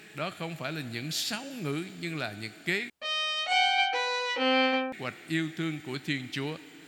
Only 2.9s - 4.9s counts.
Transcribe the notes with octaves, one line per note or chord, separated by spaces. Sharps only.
D#5
F#5 G5
B4
C4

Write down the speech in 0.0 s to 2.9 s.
Đó không phải là những sáu ngữ, Nhưng là những kế